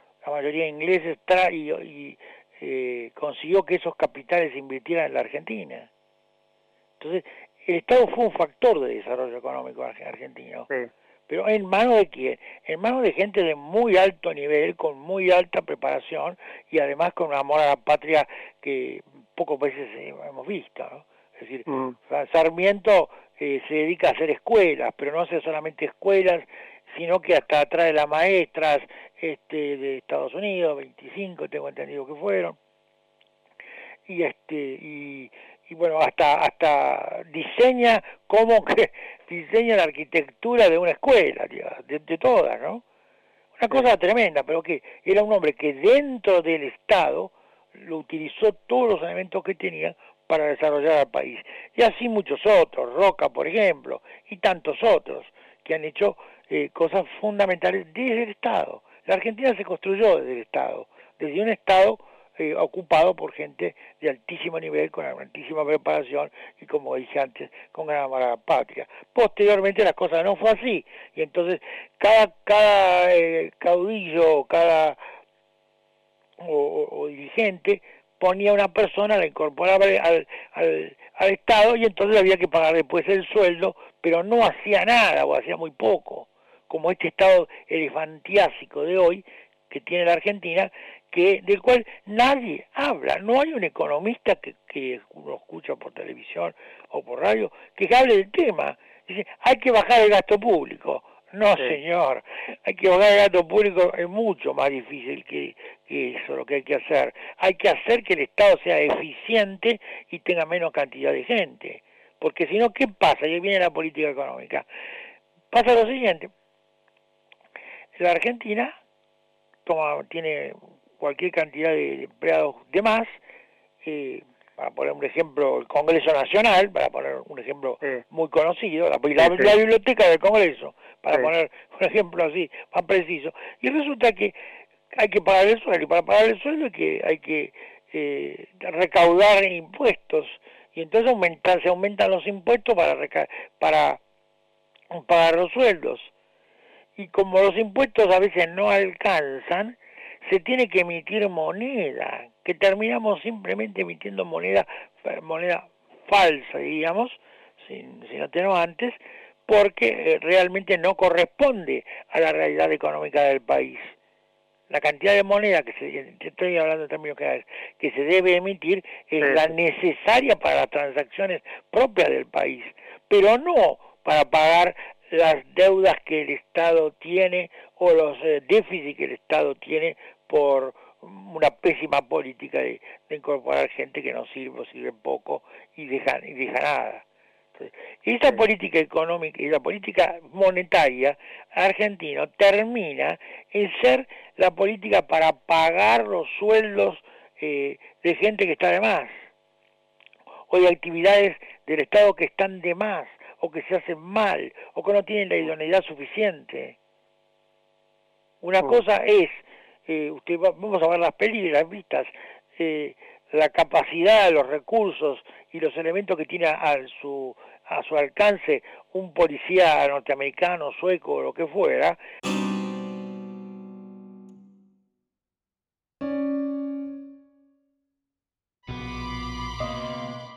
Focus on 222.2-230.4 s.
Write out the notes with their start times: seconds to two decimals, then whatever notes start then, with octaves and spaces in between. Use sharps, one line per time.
222.24 B2 G3 C4 D4 D#4
226.01 C#4 D5
228.68 A#1 B2 B3 B5 C6 D6
229.60 C#2 B2 A#3 D#5 F5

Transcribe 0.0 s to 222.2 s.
la mayoría ingleses, tra y, y eh, consiguió que esos capitales invirtieran en la Argentina. Entonces, el Estado fue un factor de desarrollo económico argentino. Pero en manos de quién? En manos de gente de muy alto nivel, con muy alta preparación y además con un amor a la patria que pocas veces hemos visto. ¿no? Es decir, mm. Sarmiento eh, se dedica a hacer escuelas, pero no hace solamente escuelas, sino que hasta atrás de las maestras este, de Estados Unidos, 25 tengo entendido que fueron, y este y, y bueno hasta hasta diseña cómo que diseña la arquitectura de una escuela de, de todas no una cosa tremenda pero que era un hombre que dentro del estado lo utilizó todos los elementos que tenía para desarrollar al país. Y así muchos otros Roca por ejemplo y tantos otros que han hecho eh, cosas fundamentales desde el estado. La Argentina se construyó desde el estado desde un estado eh, ocupado por gente de altísimo nivel, con altísima preparación y como dije antes, con gran amor patria. Posteriormente las cosas no fue así y entonces cada, cada eh, caudillo, cada o, dirigente ponía una persona, la incorporaba al, al, al Estado y entonces había que pagar después el sueldo, pero no hacía nada o hacía muy poco, como este Estado elefantiásico de hoy que tiene la Argentina, que del cual nadie habla. No hay un economista que, que uno escucha por televisión o por radio que hable del tema. Dice, hay que bajar el gasto público. No, señor, hay que bajar el gasto público, es mucho más difícil que, que, eso lo que hay que hacer. Hay que hacer que el Estado sea eficiente y tenga menos cantidad de gente. Porque si no, ¿qué pasa? Y ahí viene la política económica. Pasa lo siguiente. La Argentina toma, tiene cualquier cantidad de empleados de más, eh, para poner un ejemplo, el Congreso Nacional, para poner un ejemplo muy conocido, la, biblioteca del Congreso, para poner un ejemplo así, más preciso, y resulta que hay que pagar el sueldo, y para pagar el sueldo hay que, hay que eh, recaudar impuestos, y entonces aumentan, se aumentan los impuestos para, para pagar los sueldos. Y como los impuestos a veces no alcanzan, se tiene que emitir moneda, que terminamos simplemente emitiendo moneda, moneda falsa, digamos, sin, sin antes, porque eh, realmente no corresponde a la realidad económica del país. La cantidad de moneda que se, estoy hablando también que, que se debe emitir es la necesaria para las transacciones propias del país, pero no para pagar las deudas que el Estado tiene o los eh, déficits que el Estado tiene por una pésima política de, incorporar gente que no sirve o sirve poco y deja, y deja nada. esa política económica y la política monetaria argentina termina en ser la política para pagar los sueldos eh, de gente que está de más, o de actividades del Estado que están de más, o que se hacen mal, o que no tienen la idoneidad suficiente. Una mm. cosa es eh, usted vamos a ver las pelis las vistas, eh, la capacidad, los recursos y los elementos que tiene a su, a su alcance un policía norteamericano, sueco o lo que fuera,